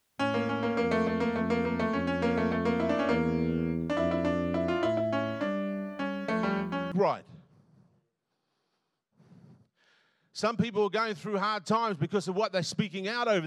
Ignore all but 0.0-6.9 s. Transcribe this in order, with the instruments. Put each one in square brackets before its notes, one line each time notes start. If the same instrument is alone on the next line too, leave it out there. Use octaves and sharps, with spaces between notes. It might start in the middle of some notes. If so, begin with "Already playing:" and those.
[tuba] A2 [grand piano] C#4
[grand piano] A#3
C#4
A#3
[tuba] F2 [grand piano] A#3
[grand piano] A3
A3
A#3
[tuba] F2 [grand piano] A3
[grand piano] A#3
A#3
A3
[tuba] F2 [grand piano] C#4
[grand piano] C#4
A#3
A3
A3
A#3
E4
D4
C#4
[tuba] E2 [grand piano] A#3
[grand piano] D4
[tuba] F2 [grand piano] E4
[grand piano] E4
D4
E4
F4
[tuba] A2 [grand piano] E4
[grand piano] E4
C#4
[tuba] G3 [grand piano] D4
[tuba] G3 [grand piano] C#4
[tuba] F3 [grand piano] A3
[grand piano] G3
C#4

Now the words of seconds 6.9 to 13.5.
right. Some people are going through hard times because of what they're speaking out over